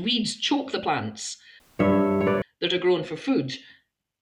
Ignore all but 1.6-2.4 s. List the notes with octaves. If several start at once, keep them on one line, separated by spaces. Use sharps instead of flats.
G2 C#5 E5
C#5
B4 D5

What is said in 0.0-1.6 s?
Weeds choke the plants